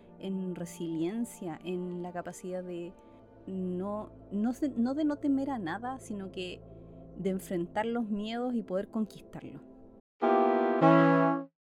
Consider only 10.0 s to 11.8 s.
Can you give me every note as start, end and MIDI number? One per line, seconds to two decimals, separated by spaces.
10.22 10.76 58
10.22 10.76 59
10.22 10.76 64
10.22 10.76 65
10.22 10.76 67
10.81 11.39 52
10.81 11.39 61